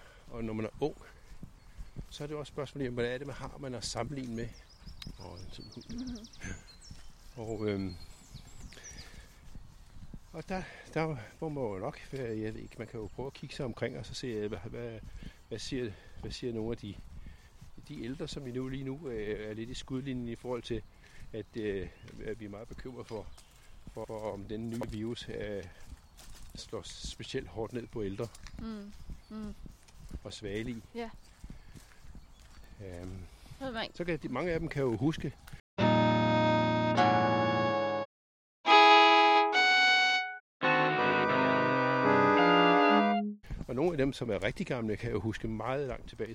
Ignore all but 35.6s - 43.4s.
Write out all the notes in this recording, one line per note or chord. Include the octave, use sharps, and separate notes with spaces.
F2 A#2 G3 D#4
G#2 D3 E3 C#5
E4 G#4
F#5
D3 D#3 C4 F#4 A5 C#6
G#1 D#4 B4 D6
C3
G2 D4 G#4
F3 F5
G#3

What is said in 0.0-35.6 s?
Og når man er ung, så er det også et spørgsmål om, hvad er det, man har, man at sammenligne med. Og, sådan, Mhm. og, øhm, og der, der må man jo nok, jeg ved ikke, man kan jo prøve at kigge sig omkring og så se, hvad, hvad, hvad, siger, hvad siger nogle af de, de ældre, som vi nu lige nu øh, er lidt i skudlinjen i forhold til, at, øh, at vi er meget bekymrede for, for, for om den nye virus øh, slår specielt hårdt ned på ældre Mm. Mm. og svagelige. Ja. Øhm, Så kan de, mange af dem kan jo huske,